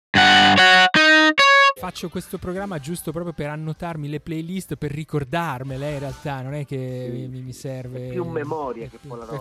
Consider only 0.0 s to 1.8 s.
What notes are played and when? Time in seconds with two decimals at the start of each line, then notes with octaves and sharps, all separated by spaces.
0.15 G2 F#5
0.58 C#5 F#5
0.96 D#4
1.39 C#5